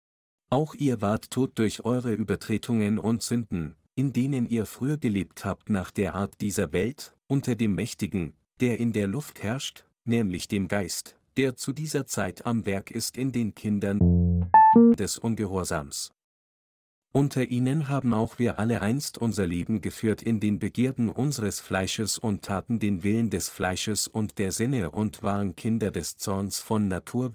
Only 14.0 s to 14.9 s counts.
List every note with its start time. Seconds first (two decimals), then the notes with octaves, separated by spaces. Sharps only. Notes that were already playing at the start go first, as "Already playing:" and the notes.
14.01 F2
14.54 A5
14.76 A#3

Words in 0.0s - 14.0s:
Auch ihr wart tot durch eure Übertretungen und Sünden, in denen ihr früher gelebt habt nach der Art dieser Welt, unter dem Mächtigen, der in der Luft herrscht, nämlich dem Geist, der zu dieser Zeit am Werk ist in den Kindern